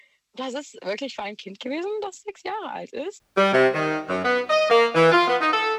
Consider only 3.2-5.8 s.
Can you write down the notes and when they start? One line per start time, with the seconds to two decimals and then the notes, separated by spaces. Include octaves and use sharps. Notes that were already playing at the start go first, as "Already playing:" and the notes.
3.37 G3
3.53 C3
3.74 D#3
4.08 F#2
4.24 B3
4.49 D#5
4.70 A#3
4.95 E3
5.12 F4
5.28 B3
5.40 D#4
5.53 A4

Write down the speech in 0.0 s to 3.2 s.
das ist wirklich für ein Kind gewesen, das sechs Jahre alt ist.